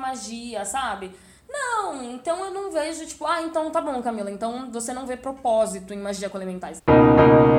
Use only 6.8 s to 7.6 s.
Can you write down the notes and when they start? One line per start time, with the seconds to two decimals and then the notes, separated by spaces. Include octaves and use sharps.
6.88 C#2 B2 A#3 D#4 A#4
7.18 C#2 B2 A#3 D#4 A#4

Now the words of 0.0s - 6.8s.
magia, sabe? Não, então eu não vejo, tipo, ah, então tá bom, Camila, então você não vê propósito em magia com elementais.